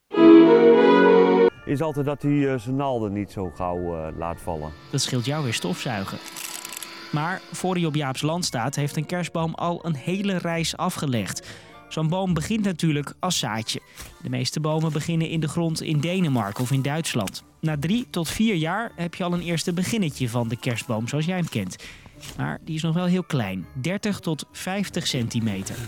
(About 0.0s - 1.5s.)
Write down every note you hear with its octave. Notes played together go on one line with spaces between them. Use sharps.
E3 A#3 C#4 E4 G#4
F#4 A#4
F#3 A#3 C#4 G#4 B4
F#4 A#4